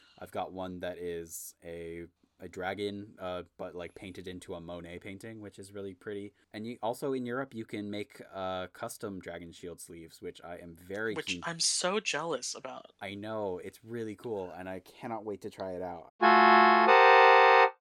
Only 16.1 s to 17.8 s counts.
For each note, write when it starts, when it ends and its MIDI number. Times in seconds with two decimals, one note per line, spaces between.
16.22 16.85 57
16.22 16.85 65
16.22 16.85 66
16.22 16.85 69
16.22 16.85 80
16.87 17.64 67
16.87 17.64 70
16.87 17.64 72
16.87 17.64 78
16.87 17.64 81
16.87 17.64 87